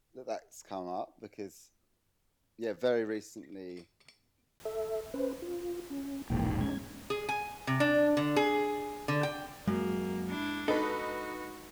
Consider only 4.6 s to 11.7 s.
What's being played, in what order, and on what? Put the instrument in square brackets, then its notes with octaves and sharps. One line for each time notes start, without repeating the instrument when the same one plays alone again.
[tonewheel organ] A4 E5
C#4 B4 C5
F4
C#4
[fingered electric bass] E1 A#1 G#2 [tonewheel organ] E3 A#3 G5
[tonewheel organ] G#3 C#4 G#6
[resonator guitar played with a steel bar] G#4
G#5
C3
D4
D3
G#4
D3
G5
[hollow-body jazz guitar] F#2 [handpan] G#3 [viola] A#3
[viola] D4 E4
[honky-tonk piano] D#4 B4 [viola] F#4 [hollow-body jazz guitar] A4